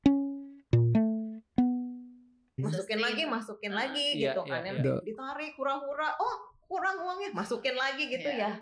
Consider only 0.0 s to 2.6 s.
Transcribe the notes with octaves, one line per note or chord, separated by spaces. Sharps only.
C#4
A#2
A3
B3